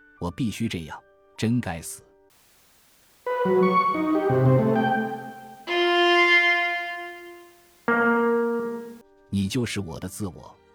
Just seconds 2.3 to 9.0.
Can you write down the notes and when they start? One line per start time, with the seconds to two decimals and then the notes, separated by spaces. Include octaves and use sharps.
3.26 B4
3.45 F#3
3.63 C#6
3.94 D#4
4.15 G4
4.29 C3
4.46 C4
4.59 A3
4.76 G5
5.67 F4
7.88 A#3